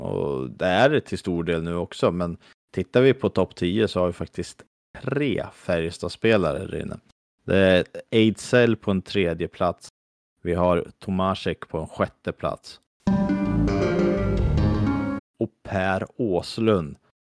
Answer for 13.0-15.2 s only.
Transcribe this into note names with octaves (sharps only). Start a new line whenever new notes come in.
G3
D4
A1
G2
F3
G3
G#1
D1
G#2
G#2
C#4